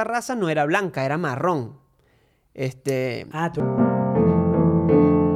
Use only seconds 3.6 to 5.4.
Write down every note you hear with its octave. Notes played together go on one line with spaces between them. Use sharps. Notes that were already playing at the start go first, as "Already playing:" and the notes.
Already playing: C3 G3 A#3
C3 G3 A#3
F2 E3 A3
F2 E3 A3
F2 D3 A3